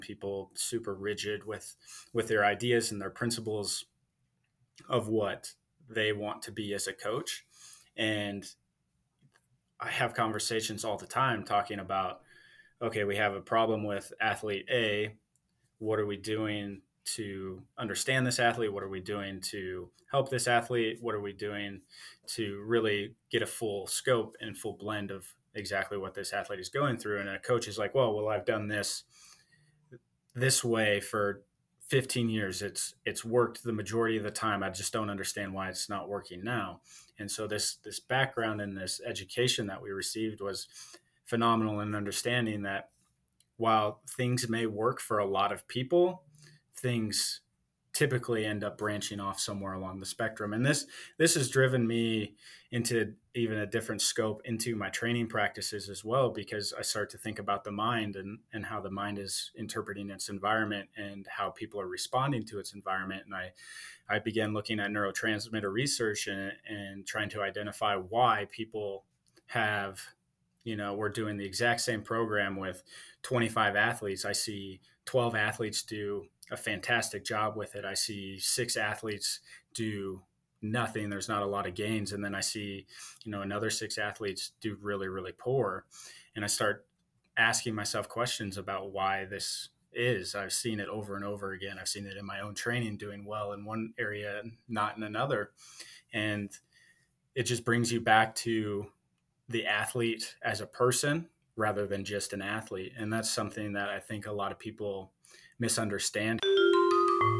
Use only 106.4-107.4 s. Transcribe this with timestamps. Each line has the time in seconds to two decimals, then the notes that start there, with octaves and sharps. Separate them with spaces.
106.43 G4
106.57 F4
106.73 C6
106.91 D#6
107.08 D6
107.21 A2